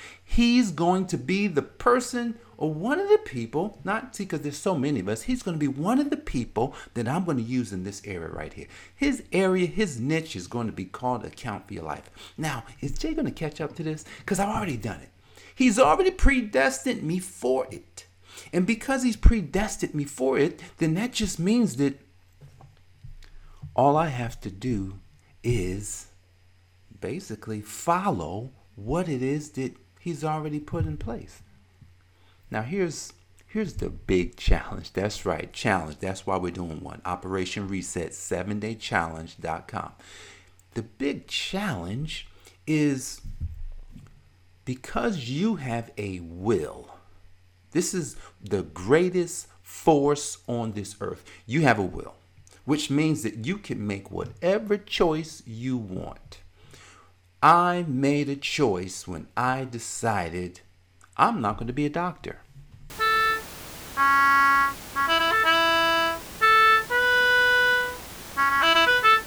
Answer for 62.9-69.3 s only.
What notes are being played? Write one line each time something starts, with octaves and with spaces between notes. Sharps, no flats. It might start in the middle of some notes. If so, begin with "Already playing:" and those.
A4
C#4
C#4
E4
E4
A4
E4
A4
B4
C#4
C#4
E4
E4
B4
A4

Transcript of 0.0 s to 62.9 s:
He's going to be the person or one of the people, not see, because there's so many of us, he's going to be one of the people that I'm going to use in this area right here. His area, his niche is going to be called Account for Your Life. Now, is Jay going to catch up to this? Because I've already done it. He's already predestined me for it. And because he's predestined me for it, then that just means that all I have to do is basically follow what it is that he's already put in place. Now here's here's the big challenge. That's right, challenge. That's why we're doing one. Operation Reset 7daychallenge.com. The big challenge is because you have a will this is the greatest force on this earth. You have a will, which means that you can make whatever choice you want. I made a choice when I decided I'm not going to be a doctor.